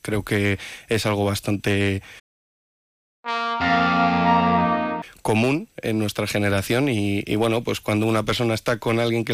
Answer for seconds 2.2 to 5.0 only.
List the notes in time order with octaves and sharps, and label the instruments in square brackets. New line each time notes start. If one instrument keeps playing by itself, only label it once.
[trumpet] A#3
[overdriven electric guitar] F2 [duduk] A#3 [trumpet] F5
[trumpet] A#5
D#4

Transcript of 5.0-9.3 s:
común en nuestra generación y, y, bueno, pues cuando una persona está con alguien que